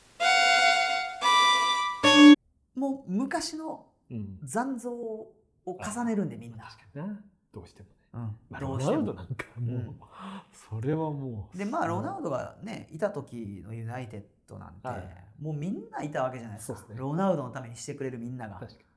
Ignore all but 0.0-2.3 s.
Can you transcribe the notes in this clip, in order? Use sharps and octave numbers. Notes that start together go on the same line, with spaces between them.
F5 F#5
B5 D6
D4 C#5